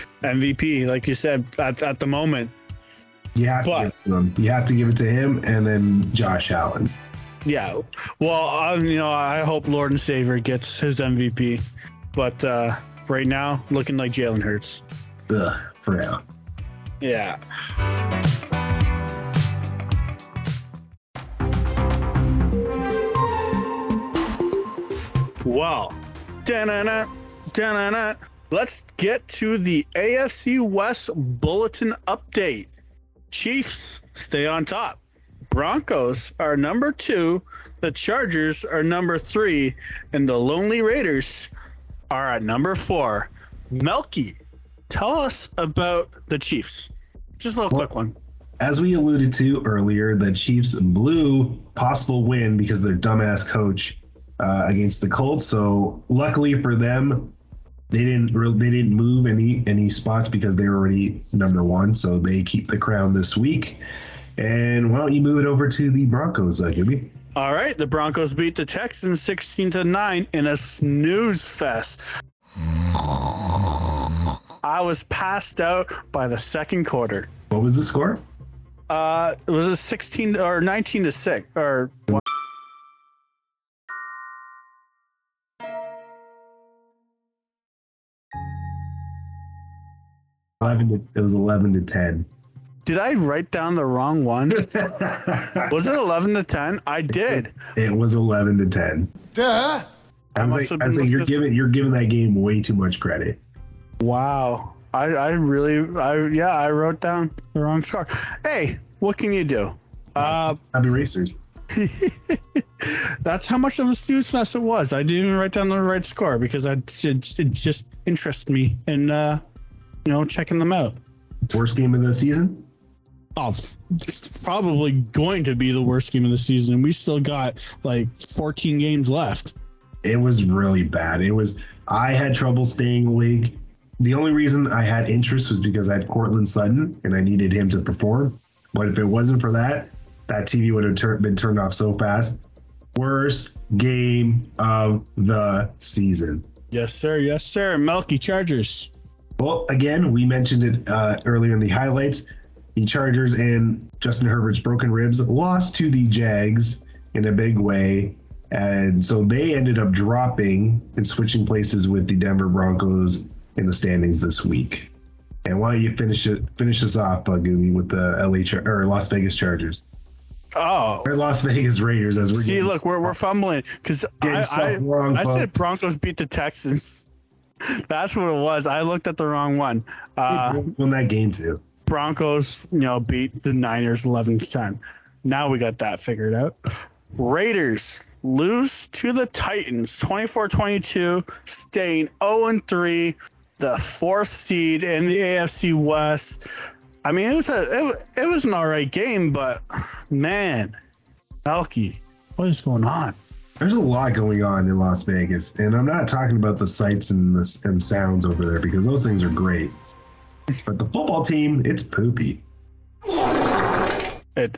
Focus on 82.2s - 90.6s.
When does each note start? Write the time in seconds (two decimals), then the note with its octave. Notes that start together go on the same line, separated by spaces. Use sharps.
82.26 D6 E6 D7
83.89 C6 D6 F6 F#6 A#6
85.60 A#3 E5
88.31 F2 C#3 G#5 A#6